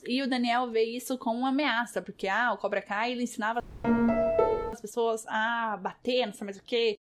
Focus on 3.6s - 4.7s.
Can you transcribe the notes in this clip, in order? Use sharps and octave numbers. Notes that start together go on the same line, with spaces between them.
A#3
E5
A4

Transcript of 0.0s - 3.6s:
E o Daniel vê isso como uma ameaça, porque ah, o Cobra Kai ele ensinava